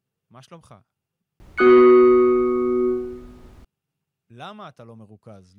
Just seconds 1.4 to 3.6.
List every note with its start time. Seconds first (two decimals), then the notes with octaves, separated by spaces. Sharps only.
1.58 B3 F#4 D#6 F#6 C#7